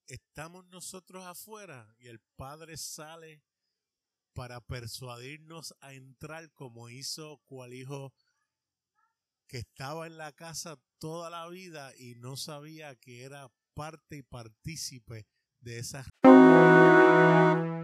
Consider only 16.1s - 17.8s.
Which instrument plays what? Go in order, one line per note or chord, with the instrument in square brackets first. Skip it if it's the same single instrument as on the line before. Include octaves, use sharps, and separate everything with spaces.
[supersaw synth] E3 [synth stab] C4 [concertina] D#4 [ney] F#4